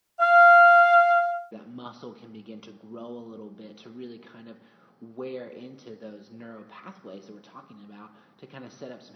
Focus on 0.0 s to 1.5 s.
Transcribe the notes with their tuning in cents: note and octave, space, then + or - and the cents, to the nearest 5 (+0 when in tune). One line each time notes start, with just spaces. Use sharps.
F5 -10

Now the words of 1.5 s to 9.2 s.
That muscle can begin to grow a little bit to really kind of wear into those neural pathways that we're talking about to kind of set up some